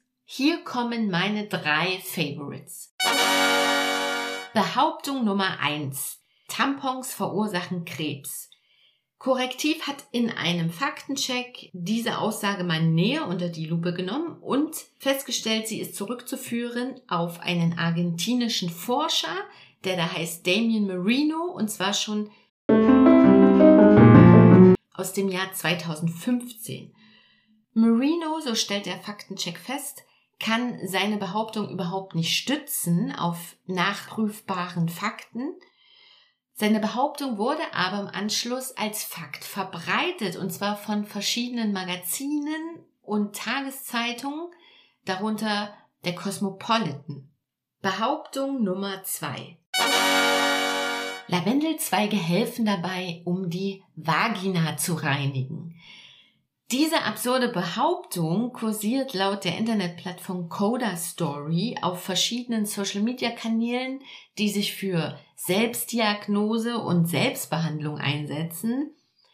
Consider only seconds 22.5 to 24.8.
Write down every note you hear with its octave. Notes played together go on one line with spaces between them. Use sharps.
A3
C4
E4
G3
C4
D#4
G#3
A#2
F3
A3
F#3